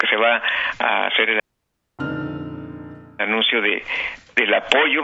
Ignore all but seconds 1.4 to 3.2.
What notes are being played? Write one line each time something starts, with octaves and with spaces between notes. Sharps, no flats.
F1 A#2 D3 C4 D#4 F6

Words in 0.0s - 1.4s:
que se va a hacer el